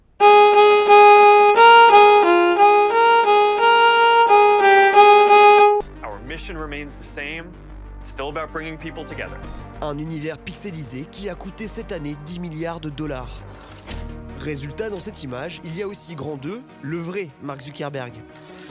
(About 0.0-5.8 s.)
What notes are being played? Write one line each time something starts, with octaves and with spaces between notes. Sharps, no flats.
G#4
G#4
G#4
A#4
G#4
F4
G#4
A#4
G#4
A#4
G#4
G4
G#4
G#4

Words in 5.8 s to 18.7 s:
Our mission remains the same. still about bringing people together. Un univers pixelisé qui a coûté cette année 10 milliards de dollars. Résultat, dans cette image, il y a aussi grand 2, le vrai Mark Zuckerberg.